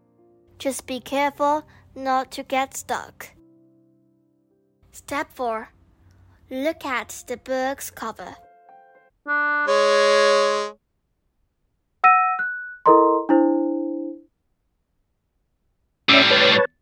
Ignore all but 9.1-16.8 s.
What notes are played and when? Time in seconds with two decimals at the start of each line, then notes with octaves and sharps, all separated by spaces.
9.28 D4
9.67 G#3 C#5
12.04 F#5 E6 A#6 D#7
12.39 F#6
12.86 E4 A4 A#4 D#5 A#5 C6
13.29 D4 E4 C5
16.09 A2 G3 C#4 D5 E5
16.31 B4 C#5 A5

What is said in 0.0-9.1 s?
Just be careful not to get stuck. Step 4. Look at the book's cover.